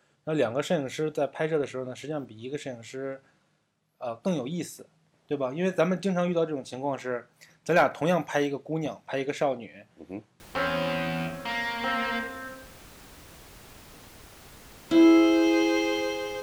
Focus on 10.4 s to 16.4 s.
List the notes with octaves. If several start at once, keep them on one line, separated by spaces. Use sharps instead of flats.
E2 C4 C#4 C5
A#3
C4
E4 G#4 C5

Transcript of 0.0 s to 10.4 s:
然后两个摄影师在拍摄的时候呢，实际上比一个摄影师，呃更有意思，对吧？因为咱们经常遇到这种情况是，咱俩同样拍一个姑娘，拍一个少女，嗯，